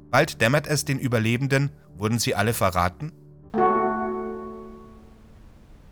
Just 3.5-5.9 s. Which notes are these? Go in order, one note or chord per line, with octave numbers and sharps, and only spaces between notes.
A3 F#4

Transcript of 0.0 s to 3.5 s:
Bald dämmert es den Überlebenden, wurden sie alle verraten?